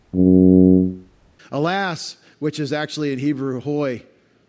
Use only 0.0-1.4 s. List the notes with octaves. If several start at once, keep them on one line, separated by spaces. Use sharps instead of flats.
F#2